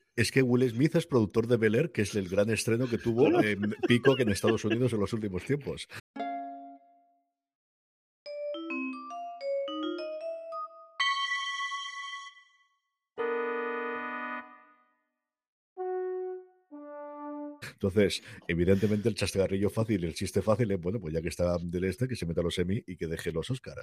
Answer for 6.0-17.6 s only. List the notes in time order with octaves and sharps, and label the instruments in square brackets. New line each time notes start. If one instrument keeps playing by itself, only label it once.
[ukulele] C#4 F5
[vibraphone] D5
E4
C4
D6
F5
C#5
D#4
F4
D#5
E5
D#6
[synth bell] C#6 B6 G7
[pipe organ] B3 D4 D#5 [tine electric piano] A4 A#4
[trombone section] F#4
D4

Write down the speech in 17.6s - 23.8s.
Entonces, evidentemente el chastegarrillo fácil y el chiste fácil es, bueno, pues ya que está del este, que se meta a los Emmy y que deje los Oscars.